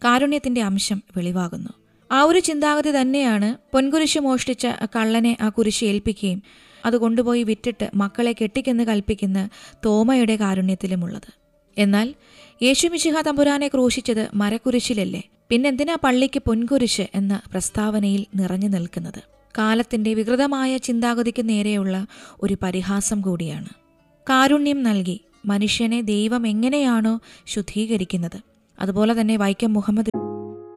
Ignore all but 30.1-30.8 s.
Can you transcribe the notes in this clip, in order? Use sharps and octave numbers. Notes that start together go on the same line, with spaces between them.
G#2 F4 G#4